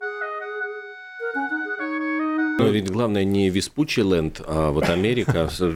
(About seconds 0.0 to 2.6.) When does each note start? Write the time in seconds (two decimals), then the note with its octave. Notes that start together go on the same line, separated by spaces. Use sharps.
0.01 G#4 F#5
0.22 D#5
0.41 F#5
0.61 F#5
1.20 A#4
1.35 C#4
1.50 D#4
1.65 G#4
1.79 D#4 C#5
2.00 C#5
2.19 D#5
2.38 F#5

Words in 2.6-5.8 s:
Но ведь главное не Веспуччи Ленд, а вот Америка